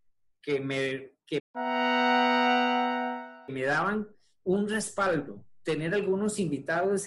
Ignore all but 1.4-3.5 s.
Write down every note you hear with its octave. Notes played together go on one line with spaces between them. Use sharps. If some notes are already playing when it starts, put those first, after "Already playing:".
B3 E5 F#5 G5 A#5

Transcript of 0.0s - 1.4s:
que me, que